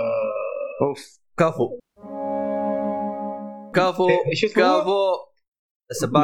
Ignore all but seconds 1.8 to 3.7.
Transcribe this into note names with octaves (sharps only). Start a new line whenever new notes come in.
G#3 C#4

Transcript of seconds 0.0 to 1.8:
أوف كفو